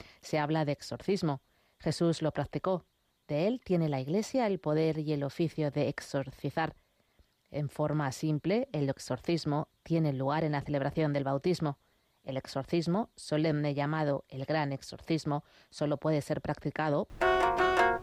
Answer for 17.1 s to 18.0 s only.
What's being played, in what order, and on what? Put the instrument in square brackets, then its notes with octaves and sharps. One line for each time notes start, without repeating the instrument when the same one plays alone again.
[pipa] C3 [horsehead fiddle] F#4
[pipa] F3 A#3
[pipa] C3 [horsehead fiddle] F#4
[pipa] F3 A#3